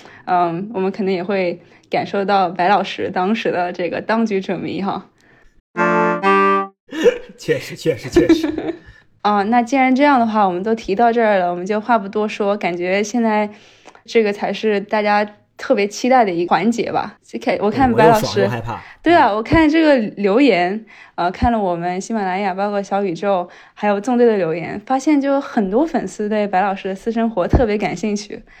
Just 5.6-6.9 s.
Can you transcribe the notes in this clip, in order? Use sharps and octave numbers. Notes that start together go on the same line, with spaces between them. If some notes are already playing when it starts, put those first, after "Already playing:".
F3 A3 D4 A4
G3 D4 G4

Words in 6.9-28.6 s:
确实，确实，确实。啊，那既然这样的话，我们都提到这儿了，我们就话不多说，感觉现在这个才是大家。特别期待的一个环节吧，看我看白老师，对啊，我看这个留言，呃，看了我们喜马拉雅，包括小宇宙，还有纵队的留言，发现就很多粉丝对白老师的私生活特别感兴趣，